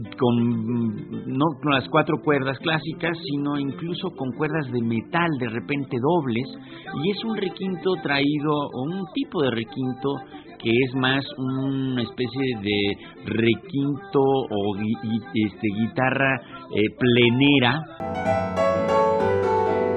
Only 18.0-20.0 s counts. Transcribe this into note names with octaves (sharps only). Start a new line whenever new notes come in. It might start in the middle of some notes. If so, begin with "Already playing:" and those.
Already playing: F#2 E3 A3 E5 G5
F#5
F#2 E5 G5
C#5 E5
E3 A3
A4 C#5
G2 G4 B4
F#4 A4
F#4
F#3 B3 E4 G4